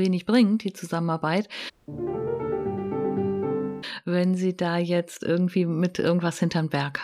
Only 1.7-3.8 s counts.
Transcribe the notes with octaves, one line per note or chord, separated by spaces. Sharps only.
D#2 D3
F4
G4
F1 A4
A#4
D#2 D3 A4
G4
G2 G4
G4
D3 G3 C4 A4
G4
G2 G4
D3 G3 C4 A4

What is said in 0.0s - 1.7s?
wenig bringt, die Zusammenarbeit,